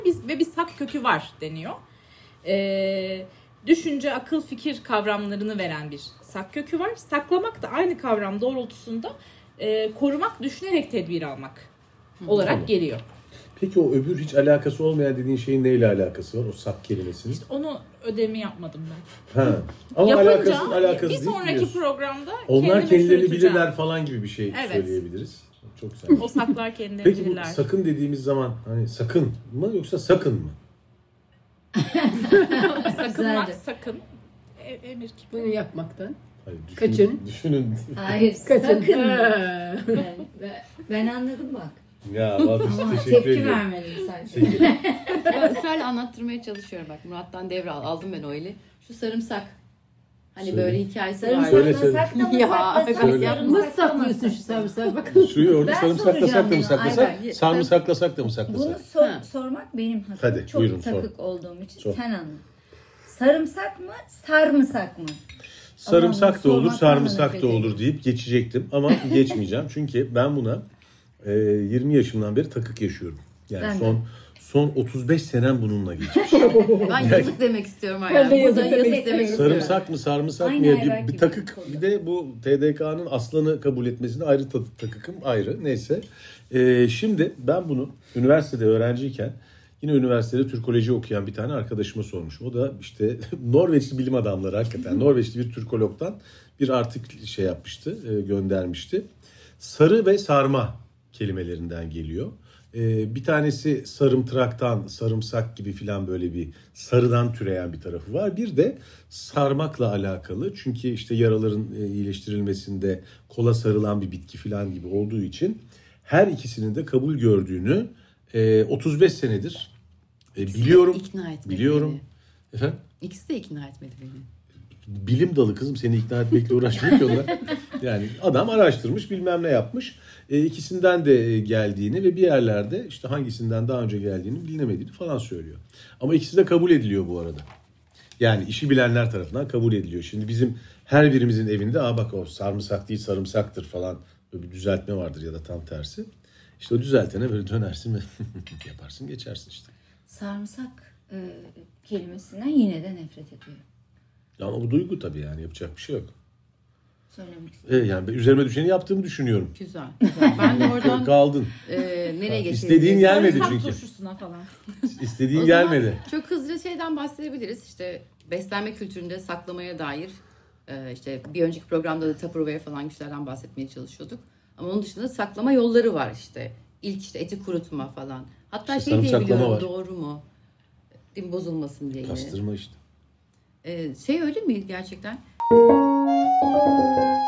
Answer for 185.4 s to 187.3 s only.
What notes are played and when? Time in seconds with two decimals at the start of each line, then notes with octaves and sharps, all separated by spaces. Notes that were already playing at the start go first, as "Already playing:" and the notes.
Already playing: A#5
185.51 A#3 A#4
185.69 C#4 C#5
186.06 F5
186.24 F#5
186.42 C#4 C#5 G#5
186.49 G5
186.54 D4 D5
186.58 G#5
186.66 C#4 C#5
186.78 C4 C5
186.97 C4 C5